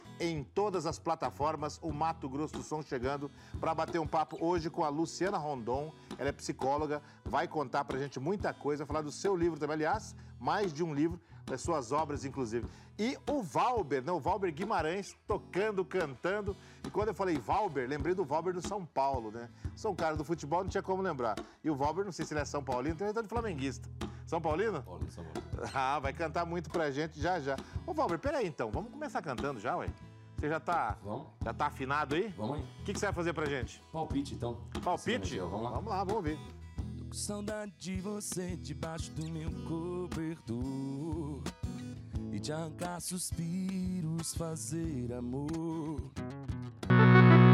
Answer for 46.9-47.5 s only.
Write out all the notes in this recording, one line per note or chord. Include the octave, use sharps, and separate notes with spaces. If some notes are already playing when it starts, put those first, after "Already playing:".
Already playing: B2 F#3
A4
F#4
E4